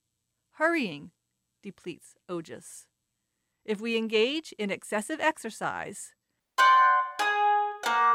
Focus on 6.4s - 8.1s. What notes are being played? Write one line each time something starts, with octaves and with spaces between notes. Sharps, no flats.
D5 F#5 G5 C6
G#4 D#6
A#3 F#5